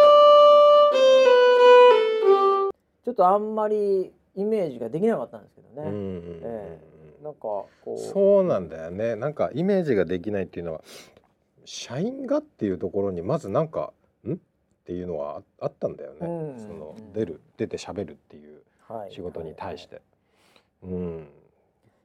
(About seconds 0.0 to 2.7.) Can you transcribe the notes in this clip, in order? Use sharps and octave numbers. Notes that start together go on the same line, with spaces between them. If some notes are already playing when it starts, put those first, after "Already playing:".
Already playing: D5
C5
B4
B4
A4
G4